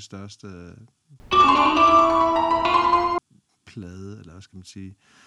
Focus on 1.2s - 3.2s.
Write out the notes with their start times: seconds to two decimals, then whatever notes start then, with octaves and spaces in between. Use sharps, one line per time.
1.32 F#4 D6
1.40 C#6
1.44 C#4 C6
1.55 D4 C#6
1.65 D#4
1.76 E4 D6
1.87 D6
1.99 C#6
2.10 C#6
2.20 B5
2.36 A#5
2.51 B5
2.65 F4 C#6
2.74 C6
2.84 B5
2.93 C6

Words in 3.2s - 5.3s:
plade, eller hvad skal man sige,